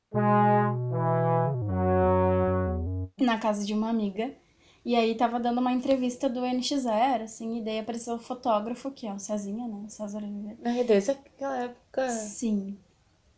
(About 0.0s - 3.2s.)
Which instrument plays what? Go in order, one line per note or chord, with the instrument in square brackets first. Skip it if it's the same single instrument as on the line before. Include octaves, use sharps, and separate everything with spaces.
[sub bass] B2 [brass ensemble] G#3
[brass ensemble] E3
[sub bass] C#3
B2
G#2
[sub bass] F#2 [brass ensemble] F#3
[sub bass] E2
F#2
F#2
E2
F#2